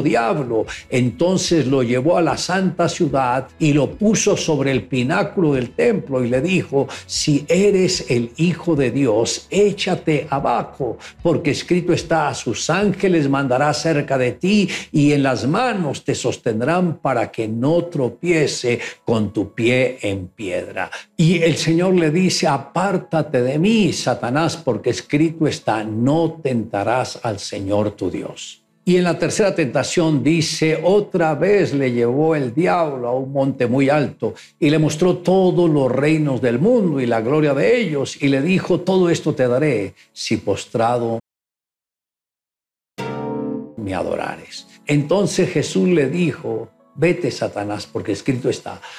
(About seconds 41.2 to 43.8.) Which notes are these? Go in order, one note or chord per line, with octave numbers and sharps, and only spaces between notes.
D2 C3 A#4